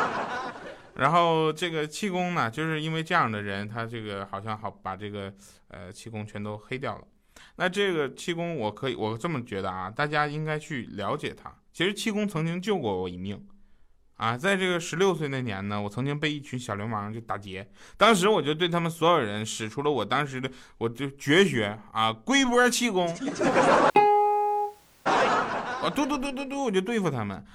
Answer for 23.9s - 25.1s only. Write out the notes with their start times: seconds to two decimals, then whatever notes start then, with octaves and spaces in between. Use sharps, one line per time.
23.96 G#4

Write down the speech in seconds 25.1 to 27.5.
我嘟嘟嘟嘟嘟，我就对付他们。